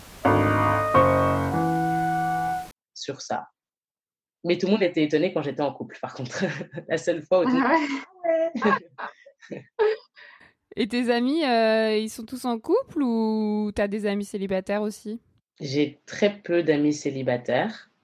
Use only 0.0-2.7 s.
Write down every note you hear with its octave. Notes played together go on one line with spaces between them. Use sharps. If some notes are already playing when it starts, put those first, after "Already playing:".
G#1 D2 D#5
F#1 C5 C#6
E3 F#5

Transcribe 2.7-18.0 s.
sur ça. Mais tout le monde était étonné quand j'étais en couple, par contre. La seule fois où tout le monde Et tes amis, euh, ils sont tous en couple ou t'as des amis célibataires aussi? J'ai très peu d'amis célibataires.